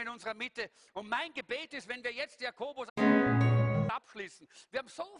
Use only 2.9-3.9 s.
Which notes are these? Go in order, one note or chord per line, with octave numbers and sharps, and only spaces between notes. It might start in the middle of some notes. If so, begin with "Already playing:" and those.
G#3 A3 B3 C#4
A#2
C#5
G#3
D#3